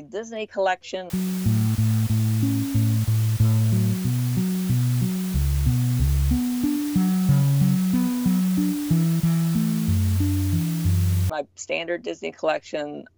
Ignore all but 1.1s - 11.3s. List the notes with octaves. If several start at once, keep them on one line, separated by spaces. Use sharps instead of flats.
F#3
A2
A2
A2
C#4
A2
A2
A2
F#3
B2
F#3
B2
F#3
C#2
B2
C#2
B3
D4
F#3
C#3
F#3
B3
F#3
D4
E3
E3
A3
F#2
D4
E3
F#2